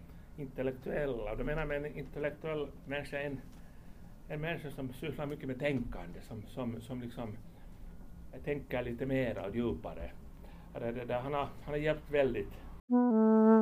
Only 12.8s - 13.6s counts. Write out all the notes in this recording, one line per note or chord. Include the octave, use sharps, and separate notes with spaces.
B3
A3